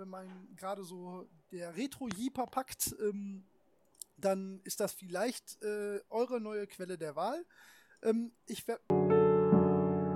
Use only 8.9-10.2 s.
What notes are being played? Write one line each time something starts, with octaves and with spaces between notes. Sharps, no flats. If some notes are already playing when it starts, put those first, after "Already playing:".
Already playing: F#2 D3 F#3 G#4
A4
F#2 D3 F#3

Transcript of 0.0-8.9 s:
wenn man gerade so der Retro-Jeeper packt. Ähm, dann ist das vielleicht äh, eure neue Quelle der Wahl. Ähm, ich werde